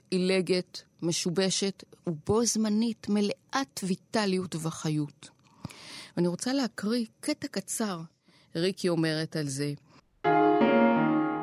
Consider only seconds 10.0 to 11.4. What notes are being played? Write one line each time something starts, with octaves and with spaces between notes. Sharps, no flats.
D#3 F4 G#4
A#3 C#4
D#3